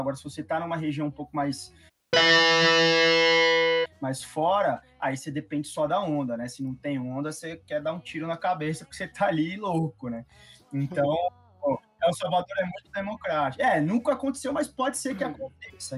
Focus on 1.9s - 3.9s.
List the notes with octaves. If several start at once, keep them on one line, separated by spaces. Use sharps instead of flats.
B4 E5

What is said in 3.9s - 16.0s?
mais fora, aí você depende só da onda, né? Se não tem onda, você quer dar um tiro na cabeça porque você está ali louco, né? Então, El Salvador é muito democrático. É, nunca aconteceu, mas pode ser que aconteça.